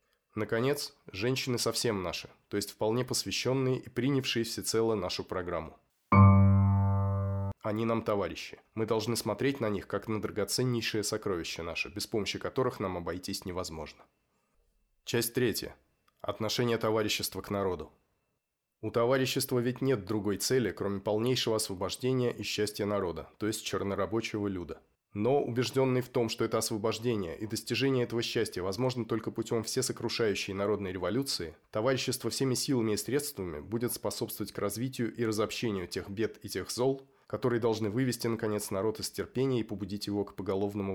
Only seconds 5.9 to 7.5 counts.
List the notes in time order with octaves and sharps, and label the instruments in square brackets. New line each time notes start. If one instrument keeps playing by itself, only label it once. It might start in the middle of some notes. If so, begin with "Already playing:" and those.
[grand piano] G2 C6 D6 C#7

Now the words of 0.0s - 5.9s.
Наконец, женщины совсем наши, то есть вполне посвященные и принявшие всецело нашу программу.